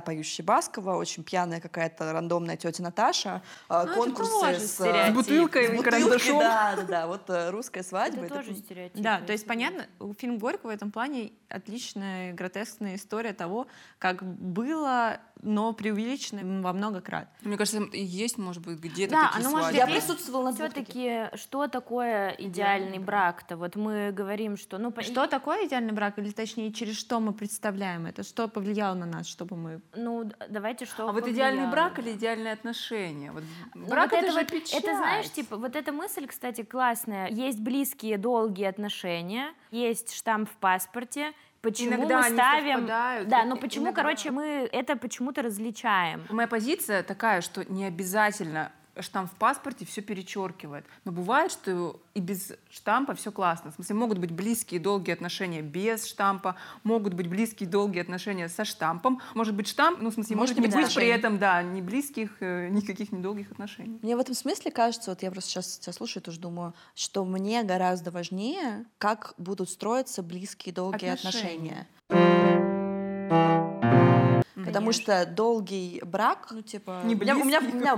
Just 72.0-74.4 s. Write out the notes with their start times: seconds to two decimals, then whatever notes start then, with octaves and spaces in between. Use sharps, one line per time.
72.11 F3 G3
72.42 G3
73.31 E3
73.82 A#2
73.91 C3 F3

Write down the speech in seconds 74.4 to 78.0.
отношения. Потому что долгий брак, ну типа, Не у, меня, у, меня, близкий у, меня, у